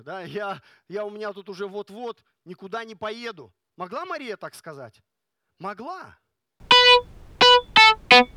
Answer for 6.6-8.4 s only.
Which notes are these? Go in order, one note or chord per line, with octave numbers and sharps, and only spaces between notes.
B4
B4
A4
B3